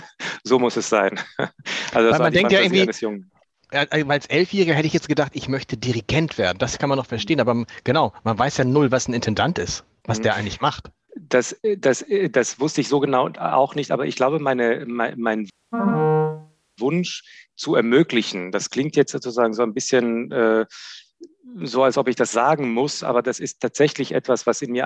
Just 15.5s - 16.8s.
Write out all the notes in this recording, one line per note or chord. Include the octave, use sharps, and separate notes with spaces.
A#3
G3
A#3
D#3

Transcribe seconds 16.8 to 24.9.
Wunsch zu ermöglichen, das klingt jetzt sozusagen so ein bisschen äh, so, als ob ich das sagen muss, aber das ist tatsächlich etwas, was in mir